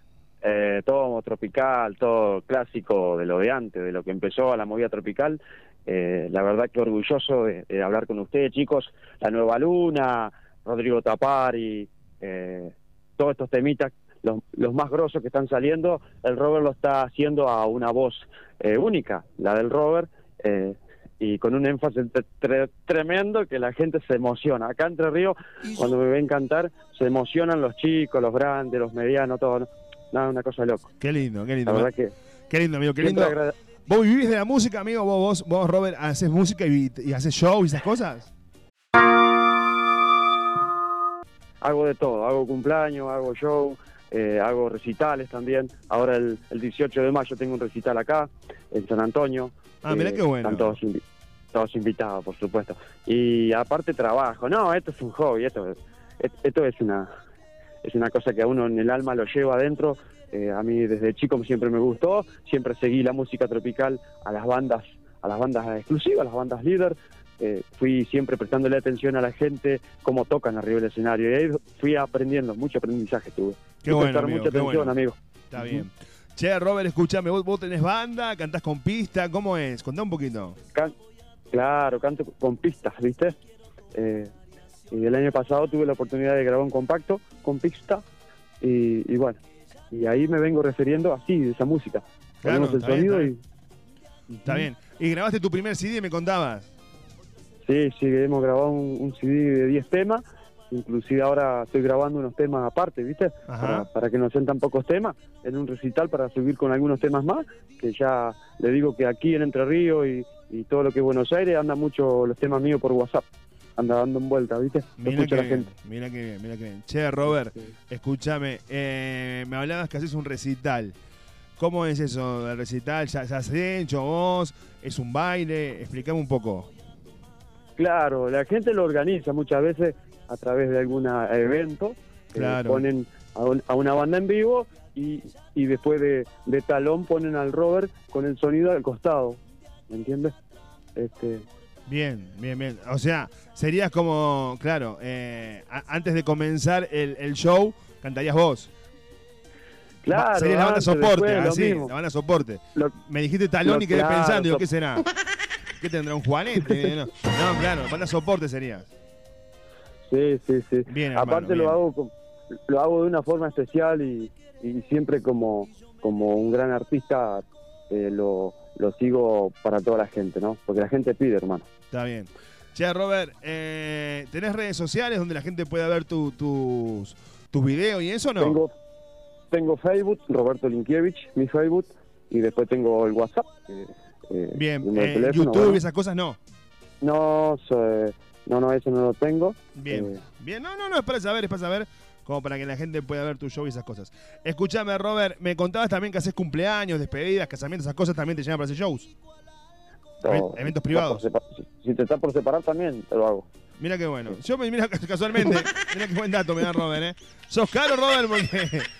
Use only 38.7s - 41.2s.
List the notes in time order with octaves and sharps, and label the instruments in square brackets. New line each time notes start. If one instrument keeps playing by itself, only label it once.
[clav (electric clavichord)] A#3 A#4 [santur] F4 [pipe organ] D6 [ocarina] D#6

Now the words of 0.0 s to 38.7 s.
Eh, todo tropical, todo clásico de lo de antes, de lo que empezó a la movida tropical. Eh, la verdad que orgulloso de, de hablar con ustedes, chicos. La Nueva Luna, Rodrigo Tapari, eh, todos estos temitas, los, los más grosos que están saliendo, el Robert lo está haciendo a una voz eh, única, la del Robert. eh, y con un énfasis tre- tre- tremendo que la gente se emociona. Acá Entre Ríos, cuando me ven cantar, se emocionan los chicos, los grandes, los medianos, todo. ¿no? Nada, una cosa de loco. Qué lindo, qué lindo. La verdad que Qué lindo, amigo, qué lindo. ¿Vos vivís de la música, amigo? ¿Vos, vos, vos Robert, haces música y, y haces show y esas cosas?